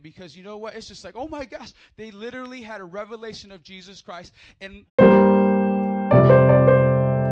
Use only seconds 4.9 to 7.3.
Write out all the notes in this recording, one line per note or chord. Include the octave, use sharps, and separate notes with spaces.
G2 G3 A#3 C5
F2 C3 G3 C4 D5
C5
D5
C5